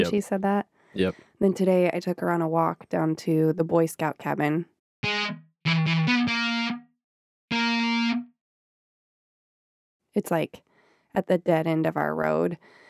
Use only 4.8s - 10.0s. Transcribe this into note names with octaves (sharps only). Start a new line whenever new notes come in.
G#3
E3
E3
B3
A#3
A#3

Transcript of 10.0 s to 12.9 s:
It's like at the dead end of our road.